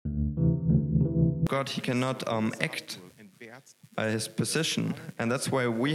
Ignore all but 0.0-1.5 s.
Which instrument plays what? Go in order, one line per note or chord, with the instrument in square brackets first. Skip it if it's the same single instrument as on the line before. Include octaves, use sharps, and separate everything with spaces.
[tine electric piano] D2
C3 E3
D2
C3 E3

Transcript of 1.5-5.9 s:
God, he cannot um, act uh, his position. And that's why we